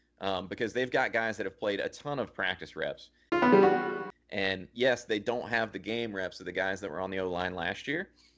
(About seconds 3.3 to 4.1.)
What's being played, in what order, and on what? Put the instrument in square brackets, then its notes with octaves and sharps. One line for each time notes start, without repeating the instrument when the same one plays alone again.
[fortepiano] F4
B3
G3
F#4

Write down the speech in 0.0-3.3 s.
um, because they've got guys that have played a ton of practice reps.